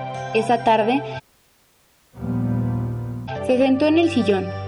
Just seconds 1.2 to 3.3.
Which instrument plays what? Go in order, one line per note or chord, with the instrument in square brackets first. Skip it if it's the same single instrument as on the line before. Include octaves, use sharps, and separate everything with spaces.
[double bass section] A#1 D#2 A#2 F3 G3 B3